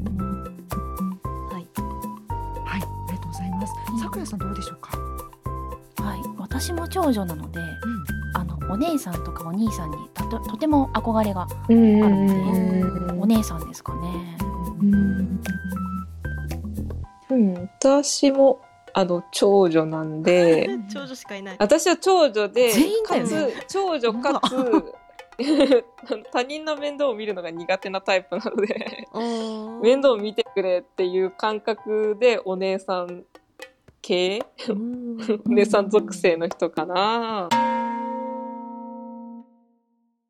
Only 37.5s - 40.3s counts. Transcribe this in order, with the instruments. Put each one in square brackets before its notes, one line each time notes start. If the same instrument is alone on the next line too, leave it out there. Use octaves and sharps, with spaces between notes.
[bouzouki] A#3 C4